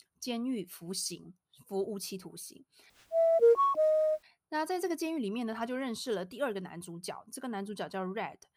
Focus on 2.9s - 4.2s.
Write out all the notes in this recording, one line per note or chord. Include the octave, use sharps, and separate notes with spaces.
E5
A#4
C#6
D#5